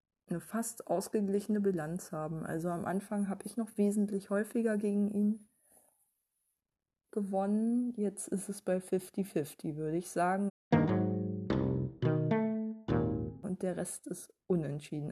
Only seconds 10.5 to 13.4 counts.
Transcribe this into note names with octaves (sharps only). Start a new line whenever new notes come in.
E1 G2 D#3 A#3
G#2 F#3
F1 C2
B2 D#3
A3
G#1 D#2 A#2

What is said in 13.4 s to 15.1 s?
Und der Rest ist unentschieden.